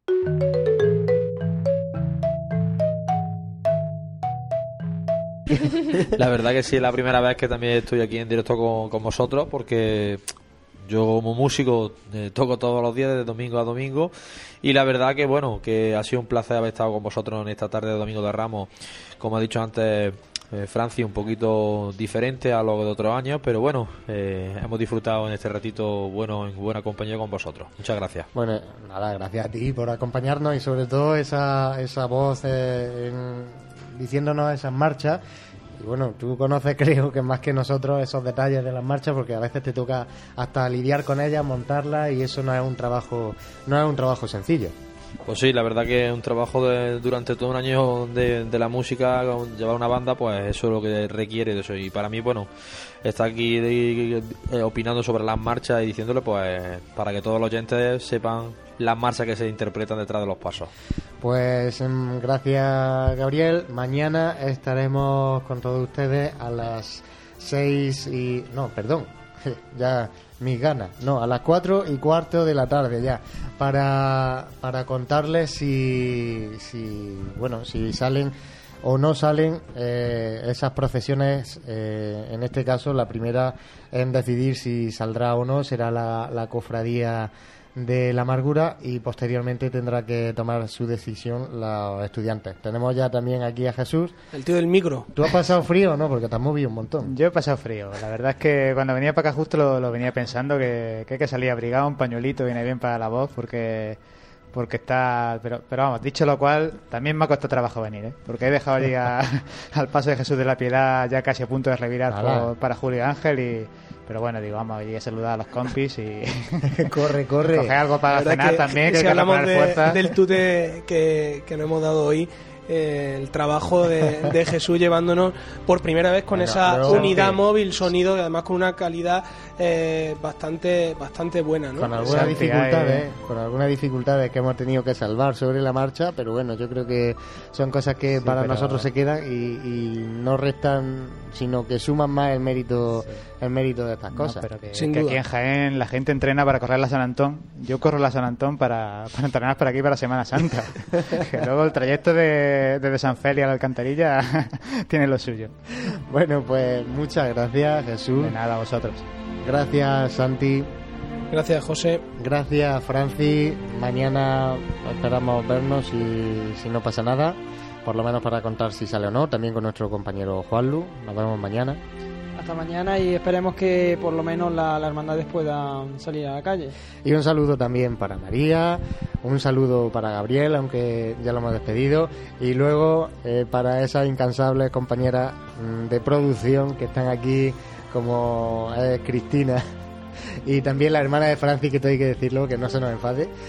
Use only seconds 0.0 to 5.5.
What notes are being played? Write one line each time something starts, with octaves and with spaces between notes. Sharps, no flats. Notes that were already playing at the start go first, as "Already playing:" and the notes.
F#4
F#2 D#3
C#5
B4
A4
A2 E3 G#4
B4
G#2 E3
C#5
E2 C#3 E3
E5
A2 E3
D#5
G#2 E3 F#5
G#2 D#3 E5
E2 B2 F#5
E5
G#2 E3
E5